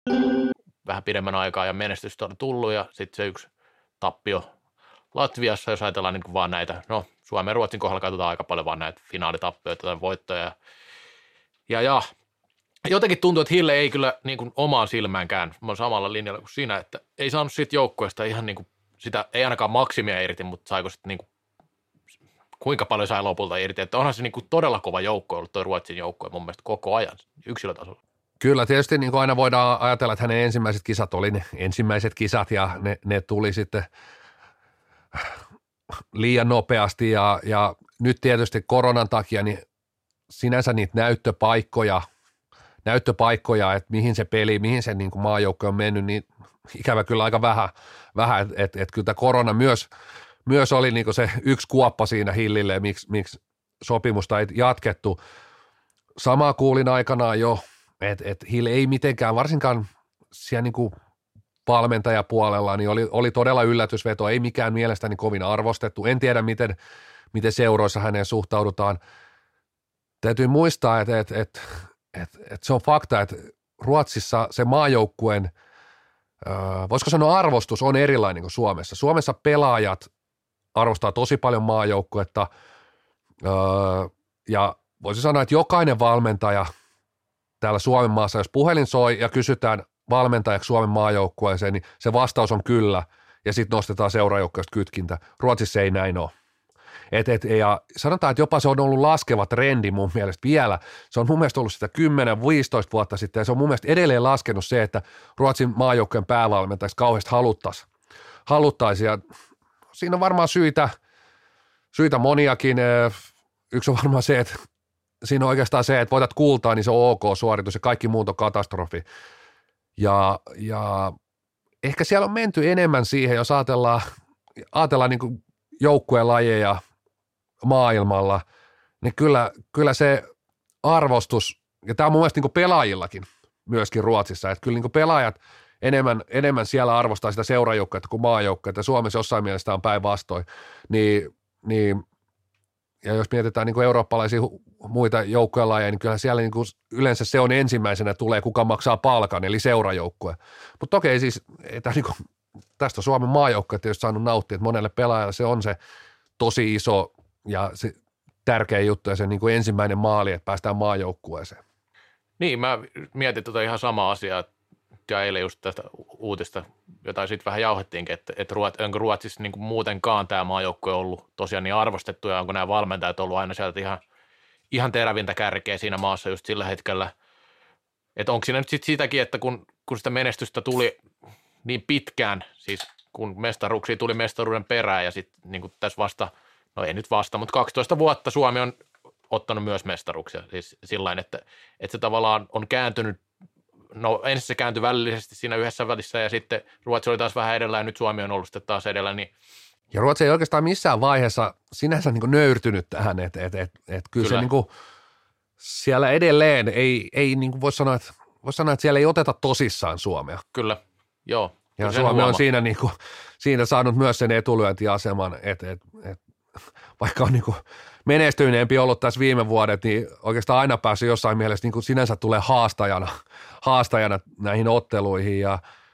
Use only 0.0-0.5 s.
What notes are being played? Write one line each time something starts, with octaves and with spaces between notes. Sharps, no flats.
B3 C4 G4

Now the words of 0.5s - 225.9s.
vähän pidemmän aikaa ja menestystä on tullut ja sitten se yksi tappio Latviassa, jos ajatellaan niin kuin vaan näitä, no Suomen ja Ruotsin kohdalla katsotaan aika paljon vaan näitä finaalitappioita tai voittoja. Ja, ja jotenkin tuntuu, että Hille ei kyllä niin kuin omaan silmäänkään, samalla linjalla kuin sinä, että ei saanut siitä joukkueesta ihan niin kuin sitä, ei ainakaan maksimia irti, mutta saiko sitten niin kuin, kuinka paljon sai lopulta irti. Että onhan se niin kuin todella kova joukko ollut tuo Ruotsin joukko mun mielestä koko ajan yksilötasolla. Kyllä, tietysti niin kuin aina voidaan ajatella, että hänen ensimmäiset kisat oli ne ensimmäiset kisat ja ne, ne tuli sitten liian nopeasti ja, ja nyt tietysti koronan takia niin sinänsä niitä näyttöpaikkoja, näyttöpaikkoja, että mihin se peli, mihin se niin kuin maajoukko on mennyt, niin ikävä kyllä aika vähän, vähän että et, et kyllä tämä korona myös, myös oli niin kuin se yksi kuoppa siinä Hillille, miksi, miksi sopimusta ei jatkettu. Samaa kuulin aikanaan jo, että et Hill ei mitenkään, varsinkaan siellä niin kuin valmentajapuolella, niin oli, oli todella yllätysveto, ei mikään mielestäni kovin arvostettu. En tiedä, miten, miten seuroissa häneen suhtaudutaan. Täytyy muistaa, että, että, että, että, että se on fakta, että Ruotsissa se maajoukkueen, voisiko sanoa arvostus on erilainen kuin Suomessa. Suomessa pelaajat arvostaa tosi paljon maajoukkuetta ja voisi sanoa, että jokainen valmentaja täällä Suomen maassa, jos puhelin soi ja kysytään valmentajaksi Suomen maajoukkueeseen, niin se vastaus on kyllä, ja sitten nostetaan seuraajoukkueesta kytkintä. Ruotsissa ei näin ole. Et, et, ja sanotaan, että jopa se on ollut laskeva trendi mun mielestä vielä. Se on mun mielestä ollut sitä 10-15 vuotta sitten, ja se on mun mielestä edelleen laskenut se, että Ruotsin maajoukkueen päävalmentajaksi kauheasti haluttaisiin. Haluttaisi, ja siinä on varmaan syitä, syitä moniakin. Yksi on varmaan se, että siinä on oikeastaan se, että voitat kultaa, niin se on ok suoritus ja kaikki muut on katastrofi. Ja, ja ehkä siellä on menty enemmän siihen, jos ajatellaan, ajatellaan niin joukkueen lajeja maailmalla, niin kyllä, kyllä se arvostus, ja tämä on mun mielestä niin pelaajillakin myöskin Ruotsissa, että kyllä niin pelaajat enemmän, enemmän siellä arvostaa sitä seurajoukkuetta kuin maajoukkuetta, Suomessa jossain mielessä on päinvastoin, niin, niin ja jos mietitään niin eurooppalaisia muita joukkuelajeja, niin kyllä siellä niin kuin yleensä se on ensimmäisenä tulee, kuka maksaa palkan, eli seurajoukkue. Mutta toki siis, että niin kuin, tästä Suomen maajoukkue tietysti saanut nauttia, että monelle pelaajalle se on se tosi iso ja se tärkeä juttu ja se niin kuin ensimmäinen maali, että päästään maajoukkueeseen. Niin, mä mietin tuota ihan samaa asiaa, ja eilen just tästä uutista, jota sitten vähän jauhettiinkin, että, että Ruot, onko Ruotsissa niin kuin muutenkaan tämä maajoukkue ollut tosiaan niin arvostettu ja onko nämä valmentajat ollut aina sieltä ihan, ihan terävintä kärkeä siinä maassa just sillä hetkellä. Että onko siinä nyt sitten sitäkin, että kun, kun sitä menestystä tuli niin pitkään, siis kun mestaruuksia tuli mestaruuden perään ja sitten niin tässä vasta, no ei nyt vasta, mutta 12 vuotta Suomi on ottanut myös mestaruuksia, siis sillä että, että se tavallaan on kääntynyt no ensin se kääntyi välillisesti siinä yhdessä välissä ja sitten Ruotsi oli taas vähän edellä ja nyt Suomi on ollut sitten taas edellä, niin ja Ruotsi ei oikeastaan missään vaiheessa sinänsä niin nöyrtynyt tähän, että et, et, et, kyllä, kyllä. se niin kuin, siellä edelleen ei, ei niin kuin voi, sanoa, että, voi sanoa, että siellä ei oteta tosissaan Suomea. Kyllä, joo. Ja Suomi on siinä, niin kuin, siinä saanut myös sen etulyöntiaseman, että et, et, vaikka on niin kuin menestyneempi ollut tässä viime vuodet, niin oikeastaan aina päässyt jossain mielessä niin kuin sinänsä tulee haastajana, haastajana näihin otteluihin ja,